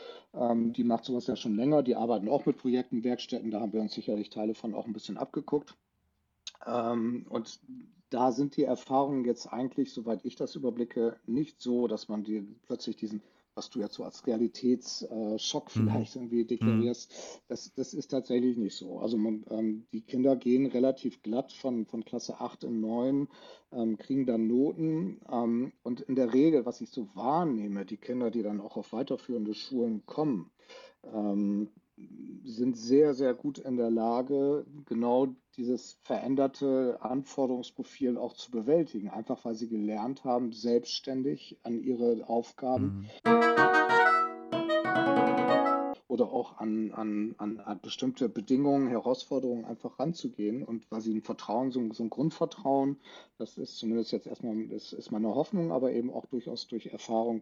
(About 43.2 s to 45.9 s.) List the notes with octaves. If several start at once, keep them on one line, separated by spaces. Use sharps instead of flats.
A#3 E4
E4
D#4 F#4
D#4
E4 A#4
F#5
E5
E4
D#5
F#4
E4
C#4
B3
B3
B3
C#4 D#5
E5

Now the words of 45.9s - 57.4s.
oder auch an, an, an, an, bestimmte Bedingungen, Herausforderungen einfach ranzugehen und weil sie ein Vertrauen, so ein, so ein Grundvertrauen, das ist zumindest jetzt erstmal, das ist meine Hoffnung, aber eben auch durchaus durch Erfahrung